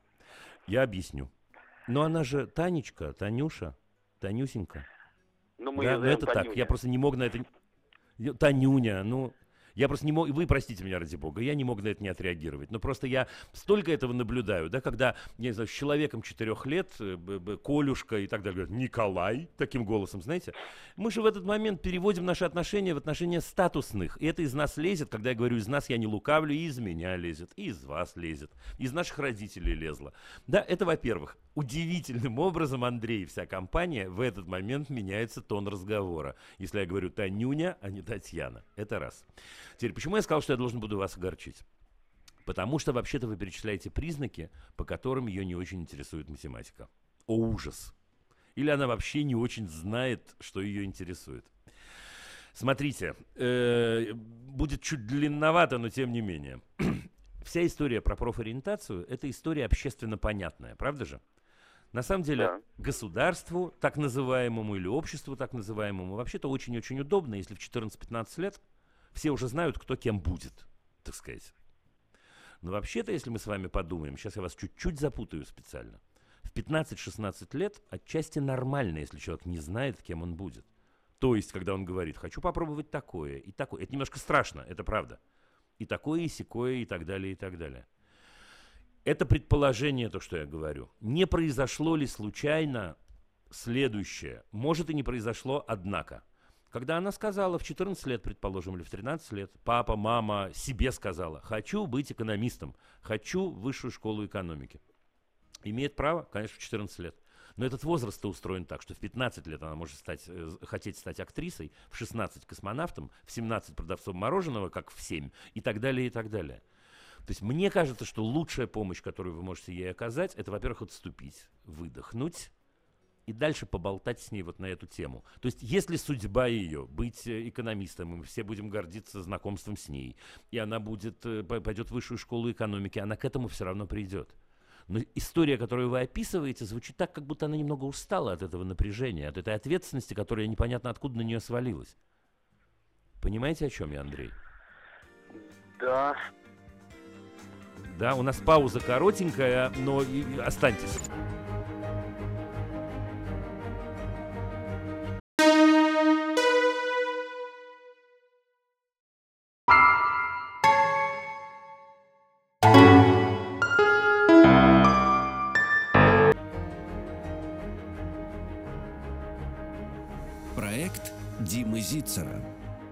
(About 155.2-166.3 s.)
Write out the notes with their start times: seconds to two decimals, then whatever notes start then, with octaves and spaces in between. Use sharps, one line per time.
155.39 D#4
156.37 B4
159.68 B5 D6 E6 F6 C7
160.64 C#5 A5 C7
162.63 A2 F#5 A5 B5
162.74 G2 C#4 F#4 B6
163.62 F6
163.79 G#4
164.29 E4
164.44 C2
164.84 D6
165.55 A6
165.94 G1
166.07 A4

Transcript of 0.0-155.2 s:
Я объясню. Но она же Танечка, Танюша, Танюсенька. Ну, мы Да, ну это так, Танюня. я просто не мог на это... Танюня, ну... Я просто не мог, вы простите меня ради бога, я не мог на это не отреагировать. Но просто я столько этого наблюдаю, да, когда, я не знаю, с человеком четырех лет, э, Колюшка и так далее, говорят, Николай, таким голосом, знаете, мы же в этот момент переводим наши отношения в отношения статусных. И это из нас лезет, когда я говорю из нас, я не лукавлю, и из меня лезет, и из вас лезет, из наших родителей лезло. Да, это во-первых. Удивительным образом, Андрей вся компания, в этот момент меняется тон разговора. Если я говорю Танюня, а не Татьяна. Это раз. Теперь, почему я сказал, что я должен буду вас огорчить? Потому что вообще-то вы перечисляете признаки, по которым ее не очень интересует математика. О, ужас! Или она вообще не очень знает, что ее интересует. Смотрите, э, будет чуть длинновато, но тем не менее. Вся история про профориентацию– это история общественно понятная, правда же? На самом деле, государству, так называемому, или обществу, так называемому, вообще-то очень-очень удобно, если в 14-15 лет все уже знают, кто кем будет, так сказать. Но вообще-то, если мы с вами подумаем, сейчас я вас чуть-чуть запутаю специально, в 15-16 лет отчасти нормально, если человек не знает, кем он будет. То есть, когда он говорит, хочу попробовать такое и такое. Это немножко страшно, это правда. И такое, и секое, и так далее, и так далее. Это предположение, то, что я говорю. Не произошло ли случайно следующее? Может и не произошло, однако. Когда она сказала в 14 лет, предположим, или в 13 лет, папа, мама себе сказала, хочу быть экономистом, хочу высшую школу экономики. Имеет право, конечно, в 14 лет. Но этот возраст устроен так, что в 15 лет она может стать, э, хотеть стать актрисой, в 16 космонавтом, в 17 продавцом мороженого, как в 7, и так далее, и так далее. То есть мне кажется, что лучшая помощь, которую вы можете ей оказать, это, во-первых, отступить, выдохнуть и дальше поболтать с ней вот на эту тему. То есть если судьба ее быть э, экономистом, и мы все будем гордиться знакомством с ней, и она будет, э, пойдет в высшую школу экономики, она к этому все равно придет. Но история, которую вы описываете, звучит так, как будто она немного устала от этого напряжения, от этой ответственности, которая непонятно откуда на нее свалилась. Понимаете, о чем я, Андрей? Да. Да, у нас пауза коротенькая, но и- останьтесь.